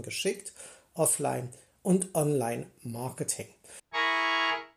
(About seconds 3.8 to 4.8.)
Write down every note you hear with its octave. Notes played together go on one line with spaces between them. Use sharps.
E4 G#4 A#4 G#5 A#5 C#6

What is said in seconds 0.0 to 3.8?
geschickt Offline und Online-Marketing?